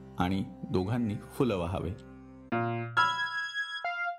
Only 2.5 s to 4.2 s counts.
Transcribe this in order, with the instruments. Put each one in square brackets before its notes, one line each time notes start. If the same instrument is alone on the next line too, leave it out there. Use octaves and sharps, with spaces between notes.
[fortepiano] A#2
[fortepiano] B5 E6 F6 [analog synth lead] G#6
[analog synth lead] F5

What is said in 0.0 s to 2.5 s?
आणि दोघांनी फुलं वहावे